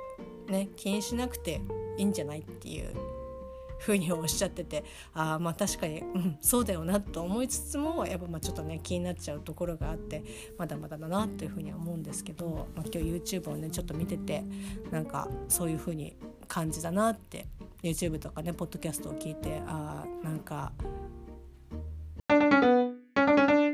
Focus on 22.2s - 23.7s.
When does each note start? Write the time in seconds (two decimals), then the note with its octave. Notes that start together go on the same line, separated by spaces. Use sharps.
22.30 D4
22.40 D4
22.51 C#4
22.62 B3
23.16 C#4
23.27 D4
23.37 C#4
23.48 D4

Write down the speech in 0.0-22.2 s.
ね気にしなくていいんじゃないっていうふうにおっしゃっててああまあ確かに、うん、そうだよなと思いつつもやっぱまあちょっとね気になっちゃうところがあって まだまだだなというふうには思うんですけど、まあ、今日 YouTube をねちょっと見てて なんかそういうふうに感じだなって YouTube とかねポッドキャストを聞いてああなんか